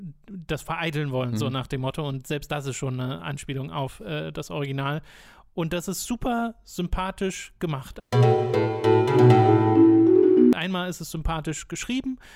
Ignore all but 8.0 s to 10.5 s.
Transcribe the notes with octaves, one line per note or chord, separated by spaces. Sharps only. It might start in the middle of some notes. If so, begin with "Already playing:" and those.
B2 G#4
A2 F#4 A4
A2 G#4 B4
A2 F#4 A4
C#3
B2 D#4 F#4
A2
E4 G#4
C#4 E4
F#4
G#4
D#4 F#4
B3 D#4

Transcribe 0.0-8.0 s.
das vereiteln wollen, mhm. so nach dem Motto. Und selbst das ist schon eine Anspielung auf äh, das Original. Und das ist super sympathisch gemacht.